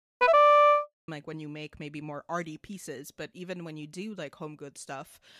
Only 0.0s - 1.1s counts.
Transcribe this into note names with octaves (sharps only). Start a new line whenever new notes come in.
B4
E5
D5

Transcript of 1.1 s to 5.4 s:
like when you make maybe more arty pieces but even when you do like home good stuff